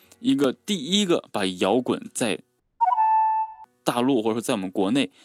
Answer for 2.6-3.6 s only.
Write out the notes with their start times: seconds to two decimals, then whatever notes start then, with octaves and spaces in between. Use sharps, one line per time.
2.81 A#5
2.86 F#5
2.91 B5
2.96 A5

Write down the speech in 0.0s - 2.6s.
一个第一个把摇滚在。